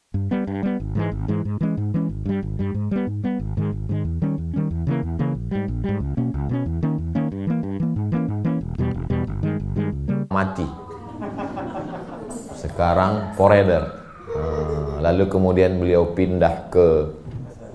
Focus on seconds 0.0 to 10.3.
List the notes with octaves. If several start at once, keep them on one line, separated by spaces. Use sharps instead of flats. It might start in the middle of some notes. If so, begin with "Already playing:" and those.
G2
G3 B3
G2
G3 B3
G#1
G#2 E3 G#3
G#1
G#2 E3 G#3
G#2
E3 G#3 C#4
G#2
E3 G#3 C#4
G#1
G2 G3
G#1
G2 G3
G#2
G3 B3
G#2
G3 B3
G#1
G#2 D#3 G#3
G#1
G#2 D#3 G#3
E2
D#3 G3 C#4
E2
D#3 G3 C#4
E2
C#3 E3 A#3
E2
C#3 E3 A#3
A#1
G#2 G3
A#1
G#2 G3
C#2
B2 A#3 C#4
C#2
B2 A#3 C#4
E2
D#3 A#3 C#4
E2
D#3 A#3 C#4
G2
E3 A#3
G2
E3 A#3
G#2
E3 A#3 C#4
G#2
E3 A#3 C#4
E1
E2 B2 G3
E1
E2 B2 G3
G1
G2 D#3 G#3
G1
G2 D#3 G#3
C#2
C#3 G3 A#3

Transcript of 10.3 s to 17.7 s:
mati. Sekarang koreder. Hmm, lalu kemudian beliau pindah ke